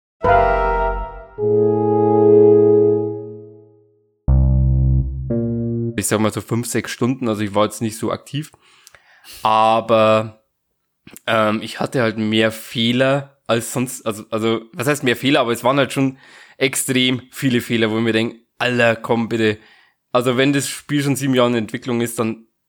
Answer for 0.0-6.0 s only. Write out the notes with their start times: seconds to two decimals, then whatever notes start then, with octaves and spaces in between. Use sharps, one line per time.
0.24 F#1 G4 A#4 B4 E5 F5
1.40 A2 G#4
4.28 C2
5.30 A#2